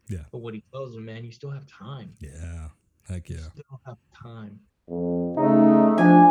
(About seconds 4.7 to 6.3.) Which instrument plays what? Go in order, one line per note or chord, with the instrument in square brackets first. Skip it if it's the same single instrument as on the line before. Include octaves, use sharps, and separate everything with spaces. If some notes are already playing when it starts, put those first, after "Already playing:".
[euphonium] F2
[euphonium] C#3 [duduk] A3 [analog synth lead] D#4
[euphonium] F3 [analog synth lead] D4 [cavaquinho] G#5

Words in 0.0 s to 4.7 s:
Yeah. But what he tells him, man, you still have time. Yeah. Heck yeah. You still have time.